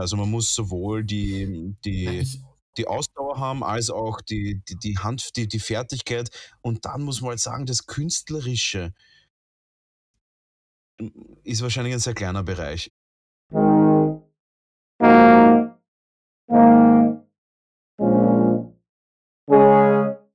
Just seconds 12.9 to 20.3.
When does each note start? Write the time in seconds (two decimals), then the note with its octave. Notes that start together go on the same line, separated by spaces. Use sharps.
13.52 G#1 G#2 D#3 G#3
15.01 G#2 F3 A#3 D#4 F#4
16.51 G#2 D#3 A#3
18.00 A#1 A#2 F3 G#3 C#4
19.50 C#3 G#3 C#4 G#4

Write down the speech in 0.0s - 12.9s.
Also man muss sowohl die, die, die Ausdauer haben, als auch die, die, die Hand, die, die Fertigkeit. Und dann muss man halt sagen, das Künstlerische ist wahrscheinlich ein sehr kleiner Bereich.